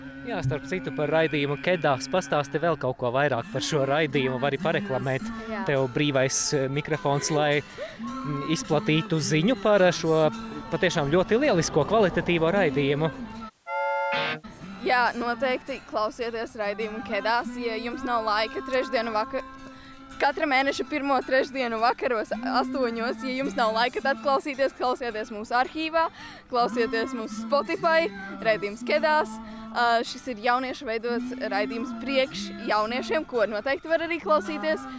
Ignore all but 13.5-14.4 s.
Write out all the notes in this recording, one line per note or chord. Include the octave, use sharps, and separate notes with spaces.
C#5 F5 A5
D#3 B3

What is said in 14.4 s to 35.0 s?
Jā, noteikti klausieties raidījumu Kedās, ja jums nav laika trešdienu vakar, katra mēneša pirmo trešdienu vakaros, astoņos. Ja jums nav laika, tad klausieties, klausieties mūsu arhīvā, klausieties mūsu Spotify, raidījums Kedās. Uh, šis ir jauniešu veidots raidījums priekš jauniešiem, ko noteikti var arī klausīties